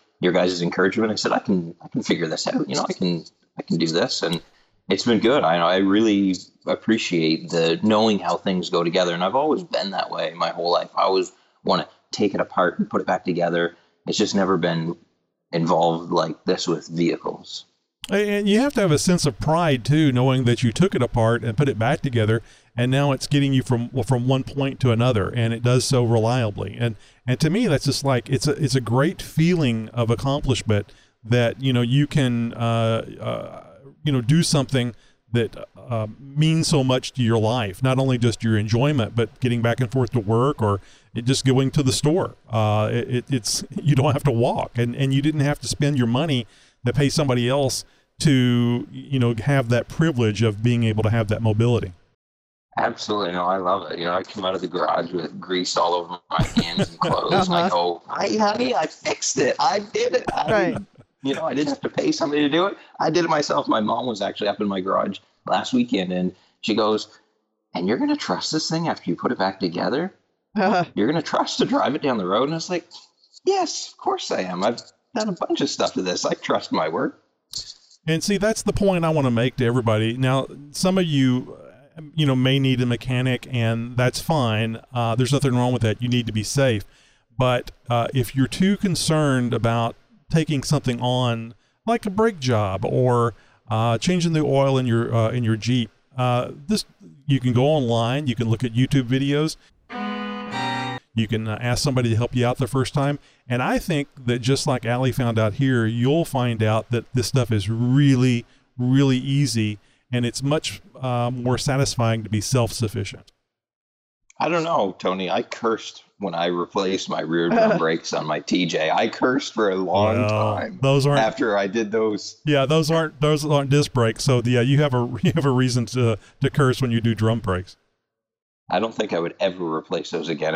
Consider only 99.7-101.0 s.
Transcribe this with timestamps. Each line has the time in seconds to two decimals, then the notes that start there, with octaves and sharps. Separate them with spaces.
99.90 G#3 B3
100.50 B2 C#4 G4 A#5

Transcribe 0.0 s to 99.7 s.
Your guys' encouragement. I said, I can I can figure this out. You know, I can I can do this. And it's been good. I I really appreciate the knowing how things go together, and I've always been that way my whole life. I always want to take it apart and put it back together. It's just never been involved like this with vehicles. And you have to have a sense of pride too, knowing that you took it apart and put it back together, and now it's getting you from from one point to another, and it does so reliably. And and to me, that's just like it's a it's a great feeling of accomplishment that you know you can uh, uh, you know do something that uh, means so much to your life, not only just your enjoyment, but getting back and forth to work or it just going to the store. Uh, it, it's you don't have to walk, and and you didn't have to spend your money to pay somebody else to you know have that privilege of being able to have that mobility. Absolutely, no, I love it. You know, I come out of the garage with grease all over my hands and clothes, and I go, "Hi, honey, I fixed it. I did it. I Right. Didn't- you know, I didn't have to pay somebody to do it. I did it myself. My mom was actually up in my garage last weekend, and she goes, "And you're gonna trust this thing after you put it back together? You're gonna trust to drive it down the road?" And I was like, "Yes, of course I am. I've done a bunch of stuff to this. I trust my work." And see, that's the point I want to make to everybody. Now, some of you, uh, you know, may need a mechanic, and that's fine. Uh, there's nothing wrong with that. You need to be safe. But uh, if you're too concerned about taking something on, like a brake job or uh, changing the oil in your uh, in your Jeep, uh, this you can go online. You can look at YouTube videos.